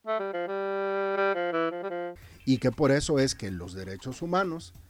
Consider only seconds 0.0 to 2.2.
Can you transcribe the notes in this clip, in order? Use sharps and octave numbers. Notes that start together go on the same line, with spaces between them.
A3
G3
F3
G3
G3
F3
E3
F3
G3
F3